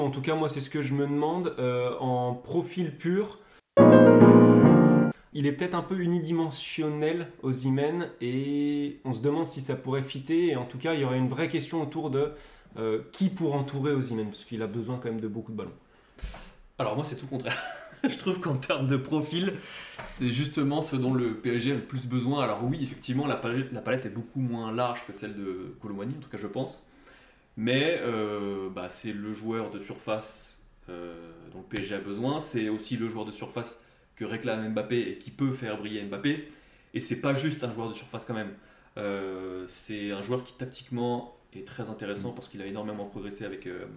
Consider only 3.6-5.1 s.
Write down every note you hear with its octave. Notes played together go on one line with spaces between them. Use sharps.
A#2 F3 G#3 B3 D#4 C#5
C5
A#4
A#2 F3 G#3 B3 D#4
D#2 D3 F3 A#3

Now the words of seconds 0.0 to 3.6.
En tout cas, moi, c'est ce que je me demande. Euh, en profil pur,